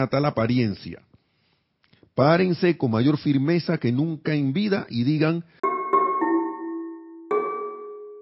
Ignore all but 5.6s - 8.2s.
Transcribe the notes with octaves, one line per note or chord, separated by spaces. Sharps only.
G4
G4
E4
G#4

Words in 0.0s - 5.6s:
a tal apariencia. Párense con mayor firmeza que nunca en vida y digan,